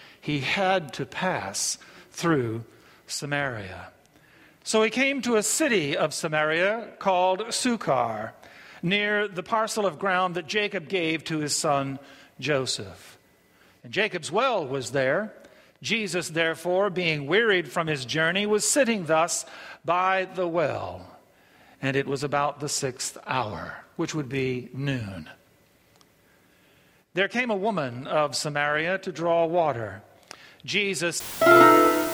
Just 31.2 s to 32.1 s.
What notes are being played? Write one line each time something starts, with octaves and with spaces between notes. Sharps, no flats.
D#4 F4 A4 B4 E5